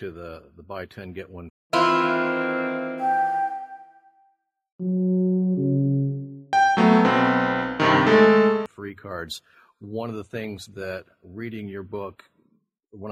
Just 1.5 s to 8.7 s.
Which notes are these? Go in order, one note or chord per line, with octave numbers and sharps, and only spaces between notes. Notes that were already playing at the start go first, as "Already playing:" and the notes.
D#3 E3 A#3 C4 E4 F4
G5
F#3
C#3
G5
F#3 A3 B3
B1 B3 C4
G2 C3 D#3
G#3 A3 A4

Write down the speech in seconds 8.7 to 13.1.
free cards. One of the things that reading your book, one